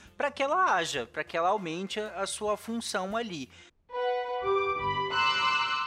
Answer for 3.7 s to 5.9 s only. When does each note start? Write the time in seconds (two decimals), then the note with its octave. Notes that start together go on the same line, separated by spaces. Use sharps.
3.93 B4 F#5
4.42 G4 D6
4.81 G1 B5
5.12 A#5 C6 D6 E6 F#6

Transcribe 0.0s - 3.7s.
para que ela haja, para que ela aumente a sua função ali.